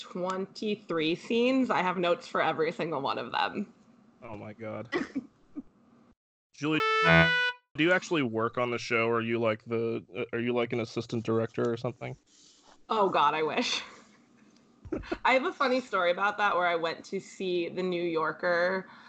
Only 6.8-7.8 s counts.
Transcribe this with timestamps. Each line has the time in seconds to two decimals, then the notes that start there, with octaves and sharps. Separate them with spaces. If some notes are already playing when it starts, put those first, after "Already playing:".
Already playing: A4
7.04 E2 E3 B4